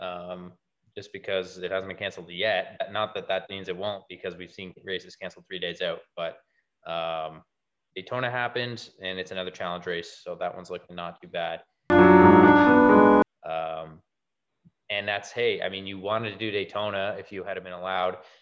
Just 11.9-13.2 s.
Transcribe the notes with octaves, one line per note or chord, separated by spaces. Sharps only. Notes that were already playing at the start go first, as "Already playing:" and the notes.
Already playing: F#2 D4 F4
F#3
G#2
D4
B3
G#3